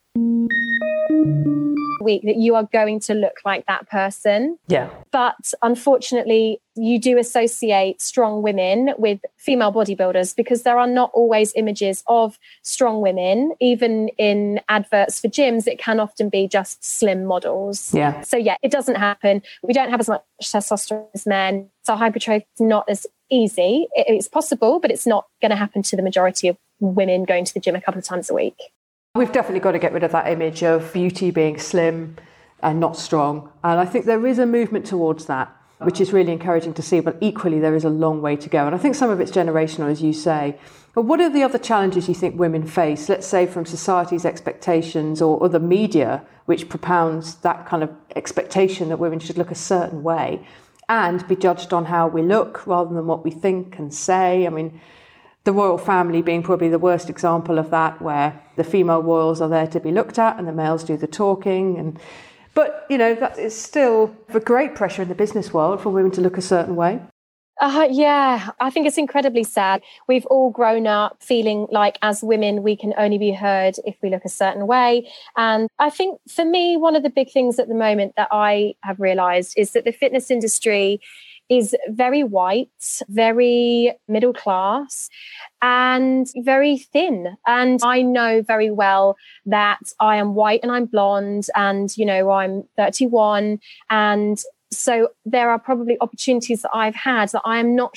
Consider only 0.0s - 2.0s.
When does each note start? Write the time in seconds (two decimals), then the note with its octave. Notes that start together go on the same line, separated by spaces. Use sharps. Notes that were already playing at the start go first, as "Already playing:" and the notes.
0.16 A#3
0.50 A#6
0.81 D#5
1.10 D#4
1.25 D3
1.46 D4
1.77 D6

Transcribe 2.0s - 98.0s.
week that you are going to look like that person? Yeah. But unfortunately, you do associate strong women with female bodybuilders because there are not always images of strong women. Even in adverts for gyms, it can often be just slim models. Yeah. So, yeah, it doesn't happen. We don't have as much testosterone as men. So, hypertrophy is not as easy. It's possible, but it's not going to happen to the majority of women going to the gym a couple of times a week. We've definitely got to get rid of that image of beauty being slim and not strong. And I think there is a movement towards that. Which is really encouraging to see. But equally, there is a long way to go. And I think some of it's generational, as you say. But what are the other challenges you think women face, let's say from society's expectations or, or the media, which propounds that kind of expectation that women should look a certain way and be judged on how we look rather than what we think and say? I mean, the royal family being probably the worst example of that, where the female royals are there to be looked at and the males do the talking. And but you know that is still a great pressure in the business world for women to look a certain way. Uh, yeah, I think it's incredibly sad. We've all grown up feeling like as women, we can only be heard if we look a certain way. And I think for me, one of the big things at the moment that I have realized is that the fitness industry is very white, very middle class, and very thin. And I know very well that I am white and I'm blonde, and you know, I'm 31, and so there are probably opportunities that I've had that I am not